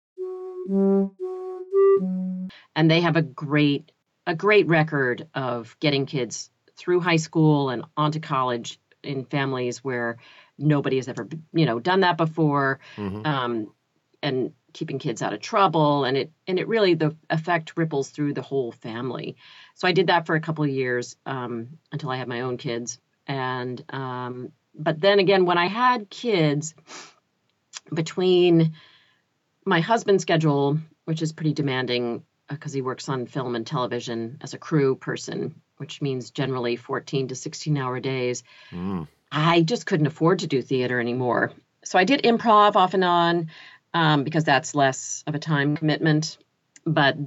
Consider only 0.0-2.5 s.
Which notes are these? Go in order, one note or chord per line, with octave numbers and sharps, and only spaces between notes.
F#4
G3
F#4
G4
F#3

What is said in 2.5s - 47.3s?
And they have a great a great record of getting kids through high school and onto college in families where nobody has ever you know done that before hmm um, and keeping kids out of trouble. And it and it really the effect ripples through the whole family. So i did that for a couple of years um, until i had my own kids. And um, but then again when i had kids between my husband's schedule which is pretty demanding because he works on film and television as a crew person which means generally 14 to 16 hour days Mm. I just couldn't afford to do theater anymore. So I did improv off and on um, because that's less of a time commitment. But